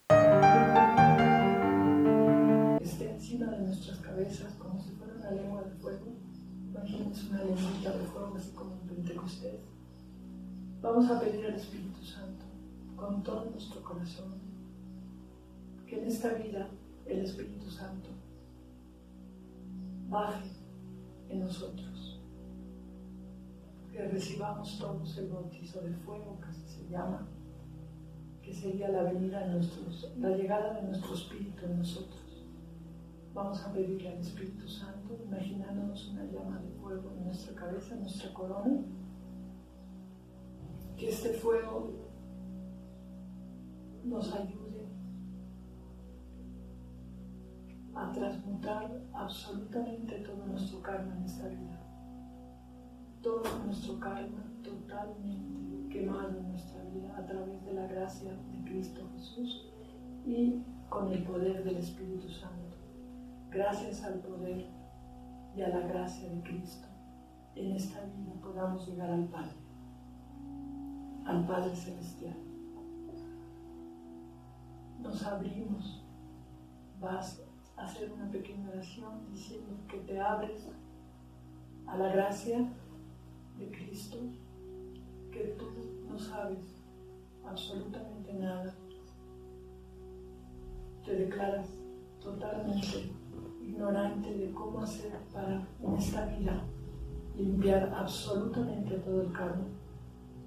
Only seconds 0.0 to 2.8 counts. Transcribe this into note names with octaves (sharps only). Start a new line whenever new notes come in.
D2 D#5
G3
G5
A#3
A#3 A5
D#2 G5
A#3 F5
G3
G2
D3
A3
D3
A3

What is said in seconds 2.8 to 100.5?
esté encima de nuestras cabezas como si fuera una lengua de fuego. Imagínense una lengüita de fuego así como en Pentecostés. Vamos a pedir al Espíritu Santo con todo nuestro corazón que en esta vida el Espíritu Santo baje en nosotros, que recibamos todos el bautizo de fuego, que se llama, que sería la venida de nuestros, la llegada de nuestro espíritu en nosotros. Vamos a pedirle al Espíritu Santo, imaginándonos una llama de fuego en nuestra cabeza, en nuestra corona, que este fuego nos ayude a transmutar absolutamente todo nuestro karma en esta vida. Todo nuestro karma totalmente quemado en nuestra a través de la gracia de Cristo Jesús y con el poder del Espíritu Santo. Gracias al poder y a la gracia de Cristo, en esta vida podamos llegar al Padre, al Padre Celestial. Nos abrimos, vas a hacer una pequeña oración diciendo que te abres a la gracia de Cristo que tú no sabes absolutamente nada. Te declaras totalmente ignorante de cómo hacer para en esta vida limpiar absolutamente todo el karma,